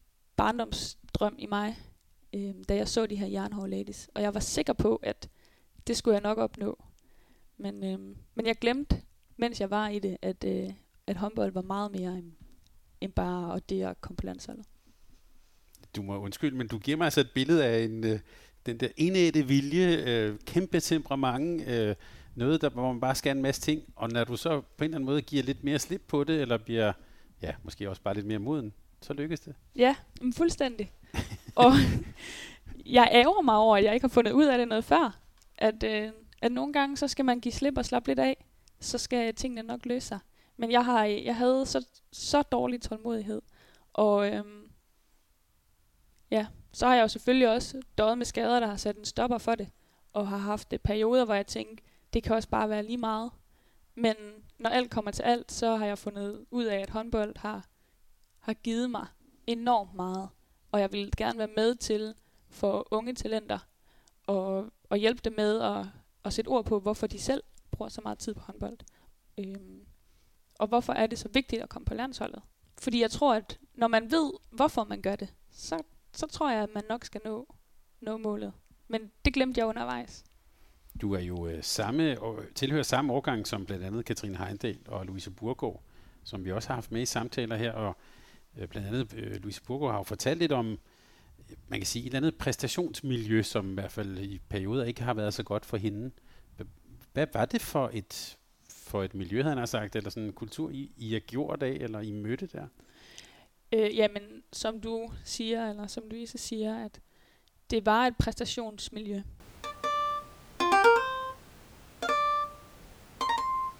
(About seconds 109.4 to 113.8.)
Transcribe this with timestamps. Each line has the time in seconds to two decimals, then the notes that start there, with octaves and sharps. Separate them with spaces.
109.64 D5
109.84 D5
110.60 F4
110.72 G4
110.84 A#4
110.96 C5
112.02 F5
112.09 D5
113.21 C6
113.29 A#5
113.38 C6